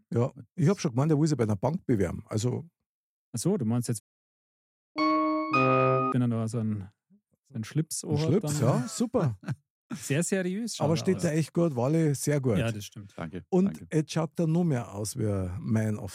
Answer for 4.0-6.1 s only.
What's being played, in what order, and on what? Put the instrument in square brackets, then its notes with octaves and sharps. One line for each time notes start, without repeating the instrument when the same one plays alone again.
[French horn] D#4 [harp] C#6
[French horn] C3 [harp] D#6